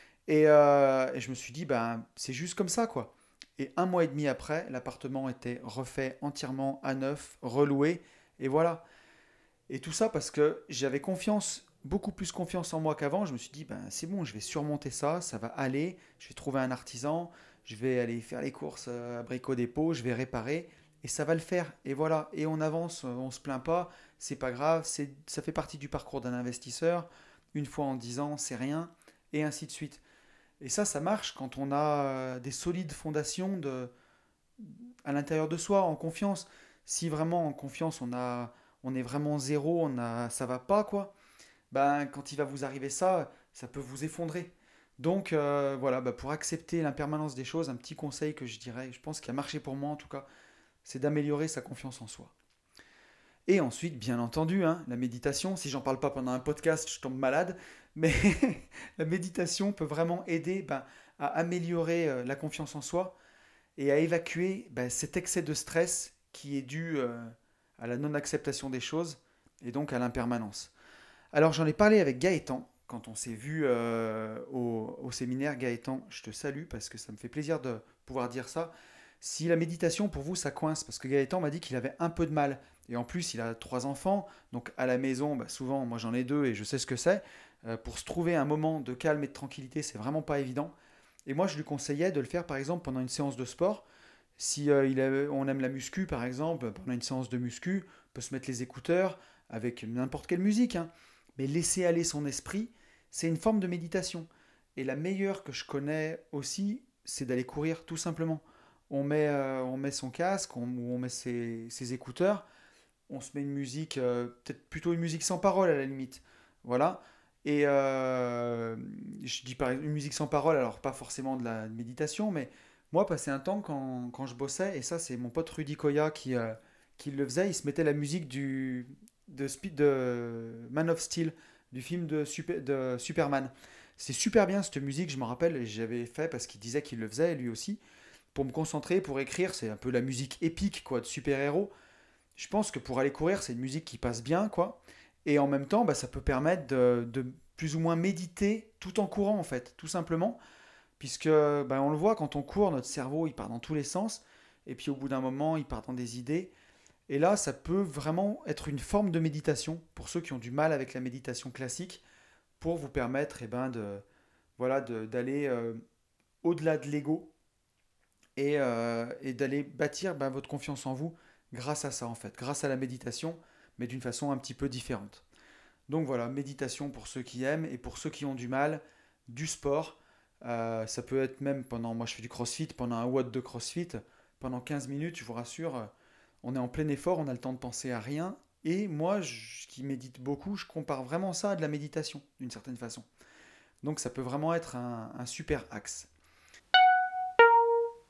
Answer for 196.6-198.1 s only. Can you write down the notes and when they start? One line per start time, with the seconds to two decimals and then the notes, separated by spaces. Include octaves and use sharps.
196.74 F#5
197.39 A#4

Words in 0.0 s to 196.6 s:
Euh, et, je me suis dit, ben, c'est juste comme ça, quoi. Et un mois et demi après, l'appartement était refait entièrement à neuf, reloué, et voilà. Et tout ça parce que j'avais confiance, beaucoup plus confiance en moi qu'avant. Je me suis dit, ben, c'est bon, je vais surmonter ça, ça va aller. Je vais trouver un artisan, je vais aller faire les courses à Brico Dépôt, je vais réparer et ça va le faire. Et voilà, et on avance, on se plaint pas, c'est pas grave, ça fait partie du parcours d'un investisseur. Une fois en dix ans, c'est rien, et ainsi de suite. Et ça, ça marche quand on a euh, des solides fondations à l'intérieur de soi, en confiance. Si vraiment en confiance, on, a, on est vraiment zéro, on a, ça va pas, quoi, ben, quand il va vous arriver ça, ça peut vous effondrer. Donc euh, voilà, ben, pour accepter l'impermanence des choses, un petit conseil que je dirais, je pense qu'il a marché pour moi en tout cas, c'est d'améliorer sa confiance en soi. Et ensuite, bien entendu, hein, la méditation, si j'en parle pas pendant un podcast, je tombe malade, mais la méditation peut vraiment aider ben, à améliorer euh, la confiance en soi et à évacuer ben, cet excès de stress qui est dû euh, à la non-acceptation des choses et donc à l'impermanence. Alors j'en ai parlé avec Gaëtan, quand on s'est vu euh, au, au, séminaire Gaëtan, je te salue parce que ça me fait plaisir de pouvoir dire ça. Si la méditation pour vous ça coince, parce que Gaëtan m'a dit qu'il avait un peu de mal, et en plus il a trois enfants, donc à la maison, bah, souvent moi j'en ai deux et je sais ce que c'est, euh, pour se trouver un moment de calme et de tranquillité, c'est vraiment pas évident. Et moi je lui conseillais de le faire par exemple pendant une séance de sport. Si euh, on aime la muscu par exemple, pendant une séance de muscu, on peut se mettre les écouteurs avec n'importe quelle musique, hein. mais laisser aller son esprit, c'est une forme de méditation. Et la meilleure que je connais aussi, c'est d'aller courir tout simplement on met, euh, on met son casque, on, on met ses, écouteurs, on se met une musique, euh, peut-être plutôt une musique sans parole à la limite. Voilà. Et euh, je dis par une musique sans parole, alors pas forcément de la méditation, mais moi, passer un temps quand, je bossais, et ça, c'est mon pote Rudy Koya qui, qui le faisait, il se mettait la musique du, de, Speed, de Man of Steel, du film de, Super, de Superman. C'est super bien cette musique, je me rappelle, j'avais fait parce qu'il disait qu'il le faisait, lui aussi pour me concentrer, pour écrire, c'est un peu la musique épique quoi, de super-héros. Je pense que pour aller courir, c'est une musique qui passe bien, quoi. Et en même temps, bah, ça peut permettre de, plus ou moins méditer tout en courant, en fait, tout simplement. Puisque, bah, on le voit, quand on court, notre cerveau, il part dans tous les sens. Et puis au bout d'un moment, il part dans des idées. Et là, ça peut vraiment être une forme de méditation pour ceux qui ont du mal avec la méditation classique, pour vous permettre eh ben, de, voilà, d'aller euh, au-delà de l'ego euh, et, d'aller bâtir ben, votre confiance en vous grâce à ça en fait, grâce à la méditation, mais d'une façon un petit peu différente. Donc voilà, méditation pour ceux qui aiment et pour ceux qui ont du mal, du sport. Euh, ça peut être même pendant, moi je fais du crossfit, pendant un watt de crossfit, pendant 15 minutes, je vous rassure, on est en plein effort, on a le temps de penser à rien. Et moi, je, qui médite beaucoup, je compare vraiment ça à de la méditation, d'une certaine façon. Donc ça peut vraiment être un super axe.